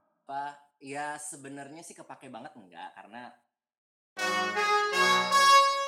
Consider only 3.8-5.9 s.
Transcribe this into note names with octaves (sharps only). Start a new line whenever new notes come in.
G#2 F#3 F#4
G#4
B2 F#3 C#5
C#5